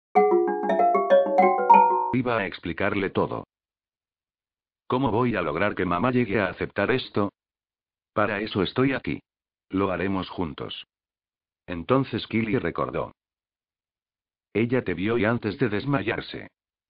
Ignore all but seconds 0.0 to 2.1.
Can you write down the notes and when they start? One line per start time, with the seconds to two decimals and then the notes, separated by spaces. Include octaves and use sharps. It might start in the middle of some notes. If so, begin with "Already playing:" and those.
0.15 G#4 F#5
0.31 F4
0.48 D4
0.63 D4
0.69 E5
0.79 A#4 F5
0.94 G4
1.10 C#5 D#5
1.26 D#4
1.38 F#5
1.42 F#4 G5
1.58 B4
1.70 A#5
1.74 B4 A5
1.90 F#4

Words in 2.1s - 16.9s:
iba a explicarle todo. ¿Cómo voy a lograr que mamá llegue a aceptar esto? Para eso estoy aquí. Lo haremos juntos. Entonces Killy recordó. Ella te vio y antes de desmayarse.